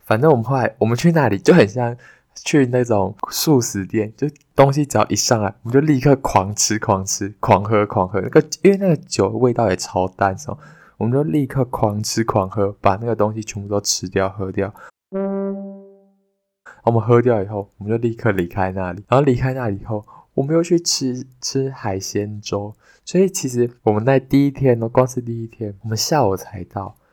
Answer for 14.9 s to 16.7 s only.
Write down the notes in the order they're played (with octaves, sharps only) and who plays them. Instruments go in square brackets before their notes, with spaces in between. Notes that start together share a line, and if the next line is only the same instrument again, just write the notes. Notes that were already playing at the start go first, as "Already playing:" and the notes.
[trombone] G3